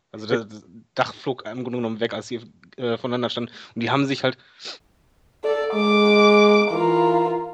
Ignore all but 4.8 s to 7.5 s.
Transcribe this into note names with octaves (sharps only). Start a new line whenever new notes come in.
A4 D5
G#3 D6
E3 F4 A#4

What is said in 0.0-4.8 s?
Also das Dach flog im Grunde genommen weg, als sie äh, voneinander standen. Und die haben sich halt,